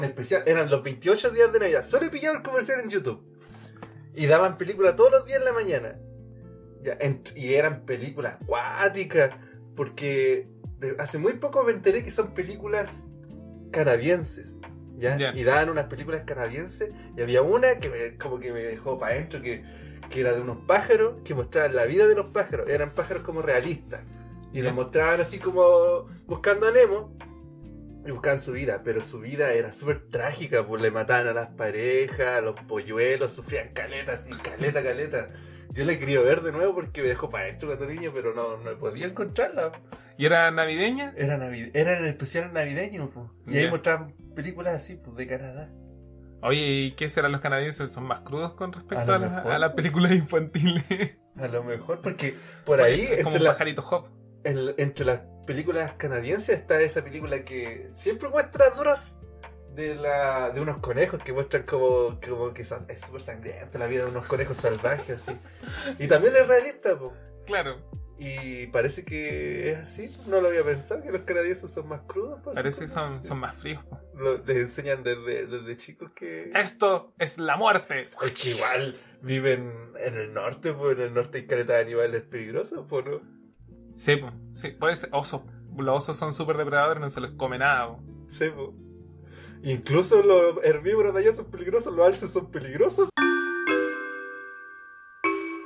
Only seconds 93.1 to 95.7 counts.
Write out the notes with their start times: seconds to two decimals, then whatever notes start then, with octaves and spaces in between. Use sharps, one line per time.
93.17 C#4 F4 D6 F#6 G6
93.67 D#4 G4 B4
95.24 E4 G4